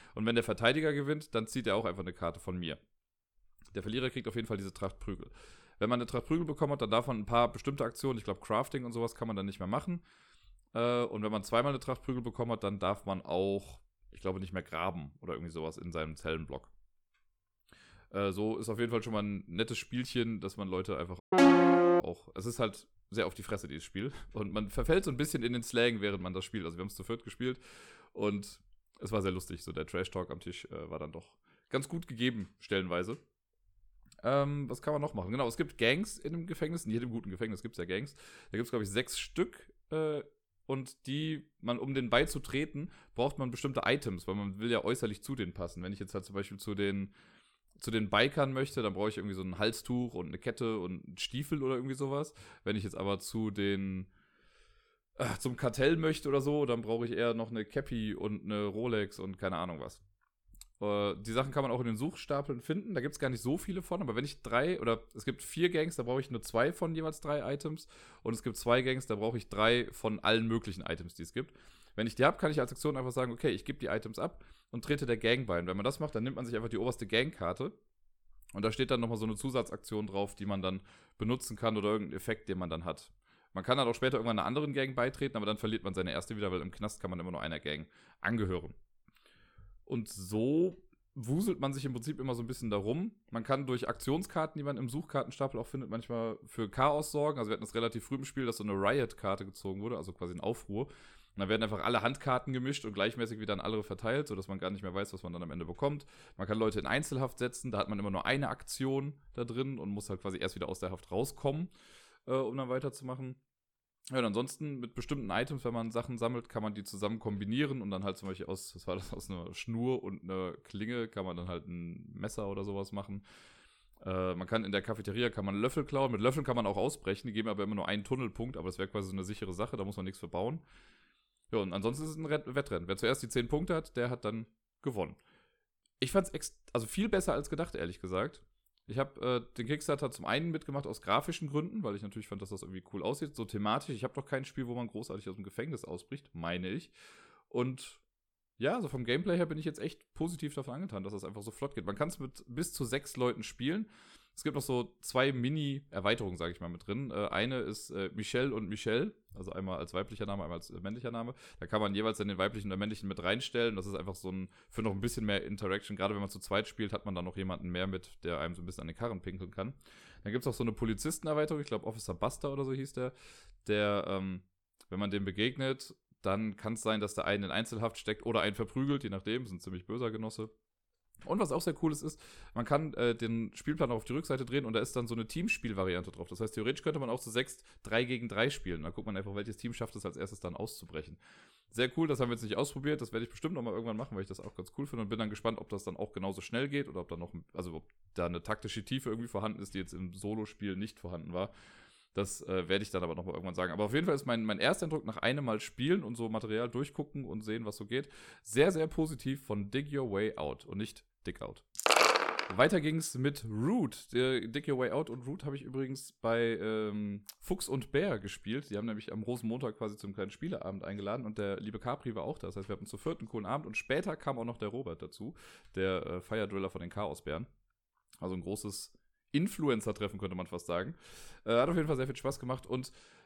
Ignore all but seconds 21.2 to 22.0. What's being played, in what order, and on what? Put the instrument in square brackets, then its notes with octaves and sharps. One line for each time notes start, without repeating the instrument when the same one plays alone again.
[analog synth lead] F#3
[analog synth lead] F3 [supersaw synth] C#4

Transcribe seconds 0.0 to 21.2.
Und wenn der Verteidiger gewinnt, dann zieht er auch einfach eine Karte von mir. Der Verlierer kriegt auf jeden Fall diese Tracht Prügel. Wenn man eine Tracht Prügel bekommen hat, dann darf man ein paar bestimmte Aktionen, ich glaube Crafting und sowas kann man dann nicht mehr machen. Äh, und wenn man zweimal eine Tracht Prügel bekommen hat, dann darf man auch, ich glaube, nicht mehr graben oder irgendwie sowas in seinem Zellenblock. Äh, so ist auf jeden Fall schon mal ein nettes Spielchen, dass man Leute einfach